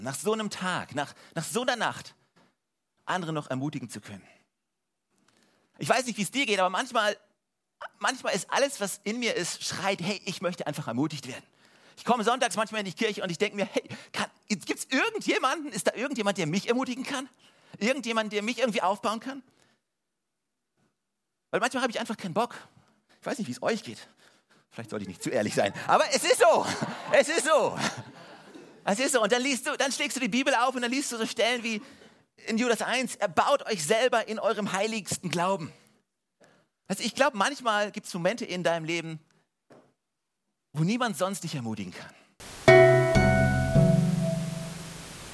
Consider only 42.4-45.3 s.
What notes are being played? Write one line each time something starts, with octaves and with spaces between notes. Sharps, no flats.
C3 E4 F#4 E5
E1 C3 G3 F#5
C#3 E3 F#3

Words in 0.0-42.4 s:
Nach so einem Tag, nach, nach so einer Nacht, andere noch ermutigen zu können. Ich weiß nicht, wie es dir geht, aber manchmal, manchmal ist alles, was in mir ist, schreit, hey, ich möchte einfach ermutigt werden. Ich komme sonntags manchmal in die Kirche und ich denke mir, hey, gibt es irgendjemanden, ist da irgendjemand, der mich ermutigen kann? Irgendjemand, der mich irgendwie aufbauen kann? Weil manchmal habe ich einfach keinen Bock. Ich weiß nicht, wie es euch geht. Vielleicht sollte ich nicht zu ehrlich sein. Aber es ist so. Es ist so. Es ist so. Und dann liest du, dann schlägst du die Bibel auf und dann liest du so Stellen wie in Judas 1, erbaut euch selber in eurem heiligsten Glauben. Also ich glaube, manchmal gibt es Momente in deinem Leben, wo niemand sonst dich ermutigen kann,